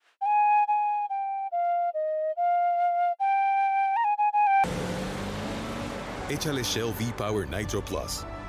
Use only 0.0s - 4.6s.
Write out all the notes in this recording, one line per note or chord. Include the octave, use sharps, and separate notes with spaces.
G5
G#5
G#5
G5
F5
D#5
F5
G5
A#5
G#5
G#5
G#5
G5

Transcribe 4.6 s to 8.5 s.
Échale Shell V-Power Nitro Plus,